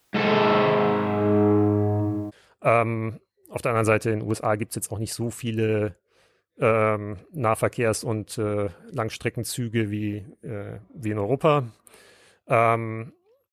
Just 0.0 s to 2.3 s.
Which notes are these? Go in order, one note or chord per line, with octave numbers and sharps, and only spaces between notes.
G#2 A4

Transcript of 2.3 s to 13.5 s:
Ähm, auf der anderen Seite in den USA gibt es jetzt auch nicht so viele ähm, Nahverkehrs- und äh, Langstreckenzüge wie, äh, wie in Europa. Ähm,